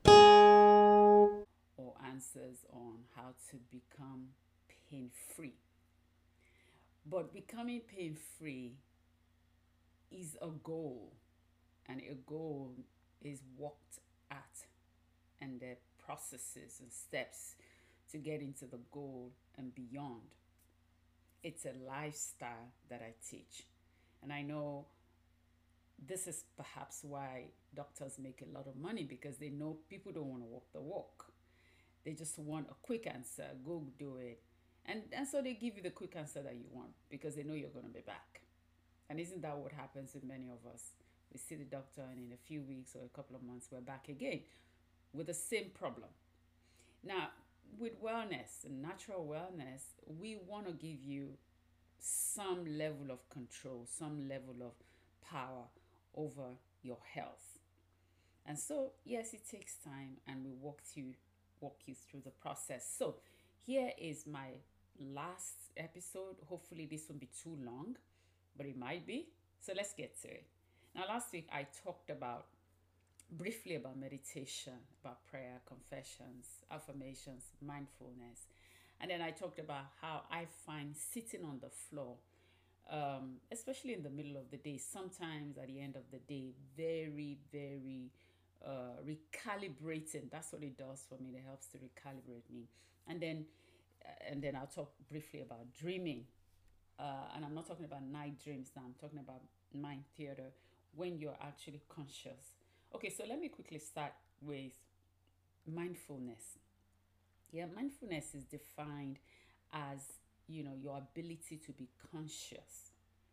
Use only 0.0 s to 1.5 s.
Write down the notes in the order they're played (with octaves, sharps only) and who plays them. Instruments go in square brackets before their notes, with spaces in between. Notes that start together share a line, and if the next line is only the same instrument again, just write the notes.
[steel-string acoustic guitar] G#3 G#4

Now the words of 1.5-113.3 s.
or answers on how to become pain free. But becoming pain free is a goal, and a goal is worked at, and the processes and steps to get into the goal and beyond. It's a lifestyle that I teach, and I know this is perhaps why doctors make a lot of money because they know people don't want to walk the walk. They just want a quick answer go do it and, and so they give you the quick answer that you want because they know you're going to be back. And isn't that what happens with many of us? We see the doctor, and in a few weeks or a couple of months, we're back again with the same problem. Now, with wellness and natural wellness, we want to give you some level of control, some level of power over your health. And so, yes, it takes time, and we walk you walk you through the process. So, here is my last episode. Hopefully, this won't be too long, but it might be. So let's get to it. Now, last week I talked about briefly about meditation, about prayer, confessions, affirmations, mindfulness. And then I talked about how I find sitting on the floor, um, especially in the middle of the day, sometimes at the end of the day, very, very uh, recalibrating. That's what it does for me. It helps to recalibrate me. And then and then I'll talk briefly about dreaming. Uh, and I'm not talking about night dreams now, I'm talking about mind theater when you're actually conscious. Okay, so let me quickly start with mindfulness. Yeah, mindfulness is defined as you know your ability to be conscious,